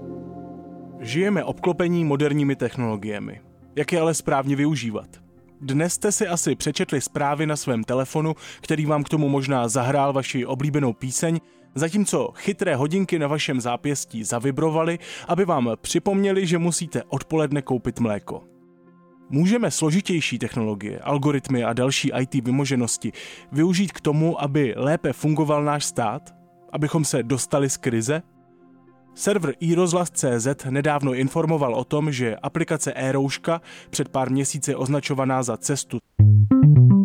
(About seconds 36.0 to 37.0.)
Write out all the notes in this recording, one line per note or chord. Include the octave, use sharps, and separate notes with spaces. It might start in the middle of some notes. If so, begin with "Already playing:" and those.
G#2
C4
D3
B2
G3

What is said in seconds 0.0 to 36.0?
Žijeme obklopení moderními technologiemi. Jak je ale správně využívat? Dnes jste si asi přečetli zprávy na svém telefonu, který vám k tomu možná zahrál vaši oblíbenou píseň, zatímco chytré hodinky na vašem zápěstí zavibrovaly, aby vám připomněli, že musíte odpoledne koupit mléko. Můžeme složitější technologie, algoritmy a další IT vymoženosti využít k tomu, aby lépe fungoval náš stát? Abychom se dostali z krize? Server iRozhlas.cz nedávno informoval o tom, že aplikace e-rouška, před pár měsíci označovaná za cestu